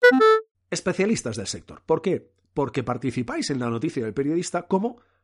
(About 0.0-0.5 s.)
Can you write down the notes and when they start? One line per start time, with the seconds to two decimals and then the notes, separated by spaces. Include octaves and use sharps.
0.04 B4
0.12 C4
0.20 A4